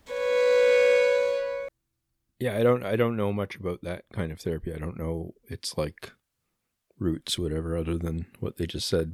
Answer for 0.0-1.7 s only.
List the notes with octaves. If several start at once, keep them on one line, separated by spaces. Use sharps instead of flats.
B4 C#5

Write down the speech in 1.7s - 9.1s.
yeah, I don't, I don't know much about that kind of therapy. I don't know its like roots, whatever, other than what they just said.